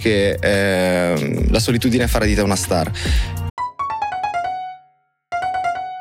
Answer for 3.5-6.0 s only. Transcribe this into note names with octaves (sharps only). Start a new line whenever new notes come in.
B5
C#6
A5
G#5
F#5
G#5
F5
F#5
F5
F#5
F#5
F5
F#5